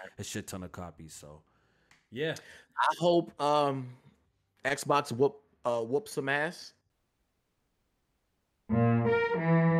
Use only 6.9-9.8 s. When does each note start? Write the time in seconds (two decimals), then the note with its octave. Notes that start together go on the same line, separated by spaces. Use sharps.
8.71 A#2
9.09 A#4
9.41 E3